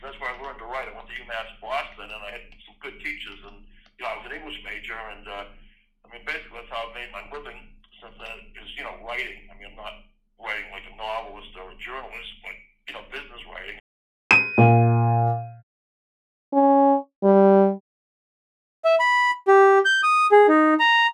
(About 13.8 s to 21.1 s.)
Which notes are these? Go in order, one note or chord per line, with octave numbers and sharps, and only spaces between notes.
D#7
A#2
C#4
G3
E5
B5
G4
G6
D#6
G#4
D#4
A#5